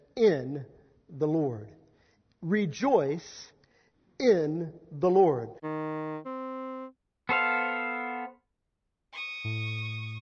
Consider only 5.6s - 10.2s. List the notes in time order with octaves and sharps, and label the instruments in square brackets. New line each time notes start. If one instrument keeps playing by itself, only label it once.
[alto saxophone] D#3
C4
[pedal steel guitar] B3 A4 C5 F5
[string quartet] C#6 D#6
[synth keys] A2